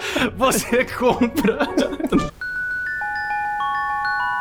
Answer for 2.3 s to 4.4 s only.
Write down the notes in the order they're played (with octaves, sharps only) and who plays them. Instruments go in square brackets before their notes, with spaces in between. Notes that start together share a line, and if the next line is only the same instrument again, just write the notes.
[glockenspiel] F#6
F#6
F#6
A6
G#5
A6
G#5
G#5
C#6
A6
G#5
F#6
B5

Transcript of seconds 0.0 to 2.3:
Você compra.